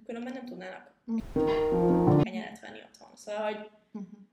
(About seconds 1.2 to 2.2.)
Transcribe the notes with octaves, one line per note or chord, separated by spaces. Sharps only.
D#3
F3
D#3
D3